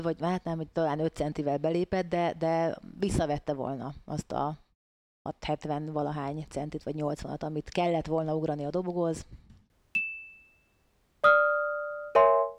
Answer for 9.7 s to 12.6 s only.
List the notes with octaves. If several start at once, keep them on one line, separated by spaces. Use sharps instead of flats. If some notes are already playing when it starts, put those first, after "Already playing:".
E7
D5 D#6 F6
A#4 C#5 E5 G#5 C6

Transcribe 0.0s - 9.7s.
vagy hát nem, hogy talán 5 centivel belépett, de, de visszavette volna azt a 70 valahány centit, vagy 80-at, amit kellett volna ugrani a dobogóz.